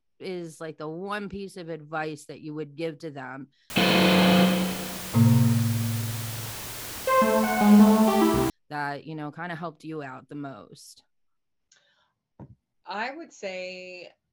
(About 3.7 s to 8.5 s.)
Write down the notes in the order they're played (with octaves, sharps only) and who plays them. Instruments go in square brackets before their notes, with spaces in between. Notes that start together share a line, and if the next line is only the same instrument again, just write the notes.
[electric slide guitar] F#3 E4 A4 B4 C5 F5
[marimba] A2 C3 A#3
[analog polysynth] C5
A3
F#5
G#3
A3
G4
E4
C2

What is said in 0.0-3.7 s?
is like the one piece of advice that you would give to them